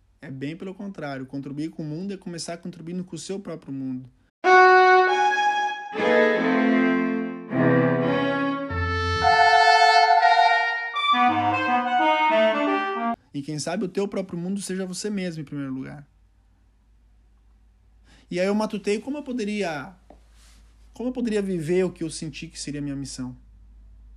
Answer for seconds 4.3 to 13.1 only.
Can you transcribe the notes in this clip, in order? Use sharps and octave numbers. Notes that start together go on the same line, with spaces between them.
F#4
G#5
A#3 D#4 G#4 A4 B4
F3 A3 C4
E2 C3
C#4
F2 A4
F5 F#5 A5
A#4
D6
B3
G#2
C5
B3
F#5
D#4
A3
D4
G4
A#3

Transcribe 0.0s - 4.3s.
é bem pelo contrário. Contribuir com o mundo é começar contribuindo com o seu próprio mundo.